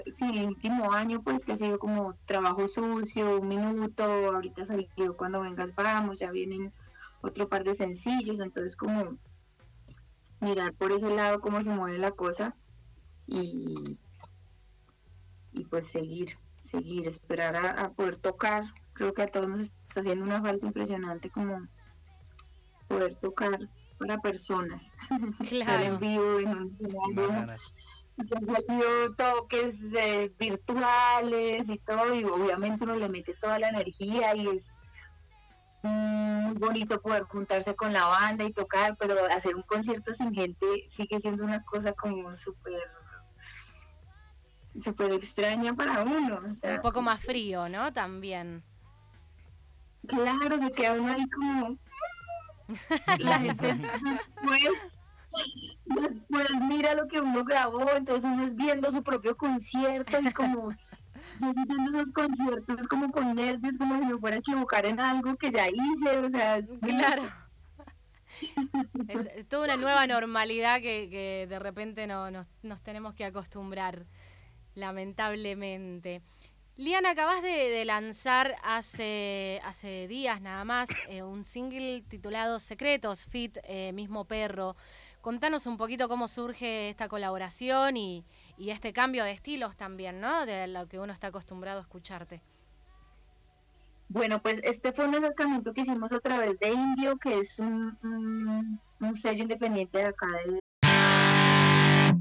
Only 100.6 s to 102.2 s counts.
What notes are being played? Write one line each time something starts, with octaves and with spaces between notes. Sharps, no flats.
D3 G3